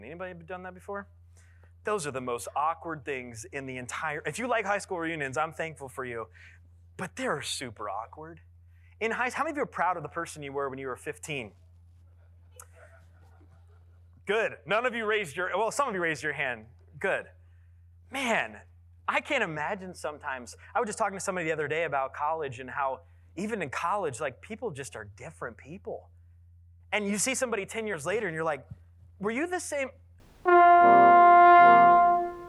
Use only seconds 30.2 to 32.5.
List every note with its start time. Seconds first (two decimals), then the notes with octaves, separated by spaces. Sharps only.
30.45 F4
30.83 C3 G3 A#3
31.59 C3 F3 A#3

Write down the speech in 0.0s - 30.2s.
Anybody done that before? Those are the most awkward things in the entire. If you like high school reunions, I'm thankful for you, but they're super awkward. In high, how many of you are proud of the person you were when you were 15? Good. None of you raised your, well, some of you raised your hand. Good. Man, I can't imagine sometimes. I was just talking to somebody the other day about college and how even in college, like people just are different people. And you see somebody 10 years later and you're like, were you the same?